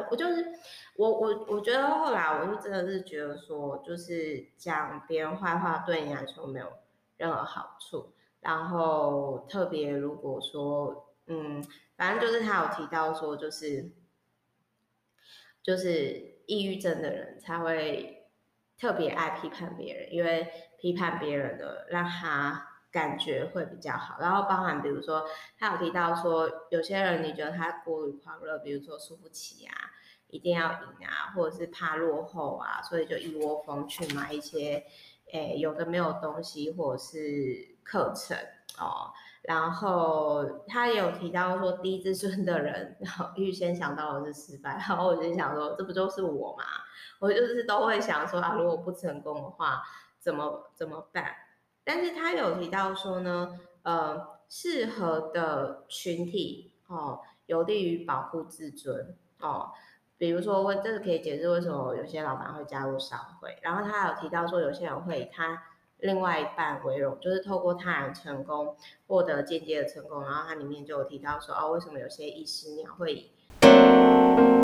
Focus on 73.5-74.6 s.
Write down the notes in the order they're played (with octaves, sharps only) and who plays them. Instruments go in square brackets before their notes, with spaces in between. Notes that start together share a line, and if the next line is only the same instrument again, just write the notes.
[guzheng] F#3 A3 D4 [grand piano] A#3 C4
[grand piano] A#3 C4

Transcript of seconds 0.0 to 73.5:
我就是我我我觉得后来我就真的是觉得说，就是讲别人坏话对你来说没有。任何好处，然后特别如果说，嗯，反正就是他有提到说，就是就是抑郁症的人才会特别爱批判别人，因为批判别人的让他感觉会比较好。然后包含比如说，他有提到说，有些人你觉得他过于狂热，比如说输不起啊，一定要赢啊，或者是怕落后啊，所以就一窝蜂去买一些。诶，有的没有东西，或者是课程哦。然后他也有提到说，低自尊的人，然后预先想到的是失败。然后我就想说，这不就是我吗？我就是都会想说啊，如果不成功的话，怎么怎么办？但是他有提到说呢，呃，适合的群体哦，有利于保护自尊哦。比如说，为这个可以解释为什么有些老板会加入商会。然后他有提到说，有些人会他另外一半为荣，就是透过他人成功获得间接的成功。然后它里面就有提到说，哦，为什么有些医师鸟会以